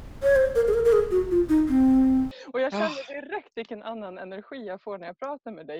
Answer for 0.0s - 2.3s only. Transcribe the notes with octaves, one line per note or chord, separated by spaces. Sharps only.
C#5
C5
A#4
G#4
A#4
A#4
G#4
F#4
F4
D#4
C4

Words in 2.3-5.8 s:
Och jag känner direkt vilken annan energi jag får när jag pratar med dig.